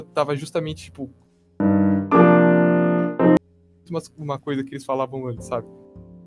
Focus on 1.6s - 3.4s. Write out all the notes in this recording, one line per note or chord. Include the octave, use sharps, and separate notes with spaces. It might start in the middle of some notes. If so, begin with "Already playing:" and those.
Already playing: G2 D#3 G3
C3 F3 A#3 D4 D6
C3 F3 C4 D#4